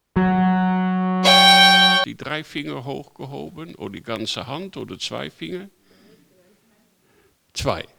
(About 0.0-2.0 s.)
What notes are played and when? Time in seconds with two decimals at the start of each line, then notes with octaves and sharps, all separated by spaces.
0.16 F#3
1.23 C#5 G5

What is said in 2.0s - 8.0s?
Die drei Finger hochgehoben oder die ganze Hand oder zwei Finger? Zwei.